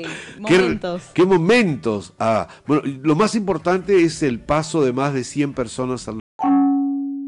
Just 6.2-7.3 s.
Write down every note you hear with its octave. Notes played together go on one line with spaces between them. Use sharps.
C#4 F#5 G5 A5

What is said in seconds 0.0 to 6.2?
¿Qué- Momentos. ¿Qué, momentos? Ah, bueno, lo más importante es el paso de más de 100 personas a lo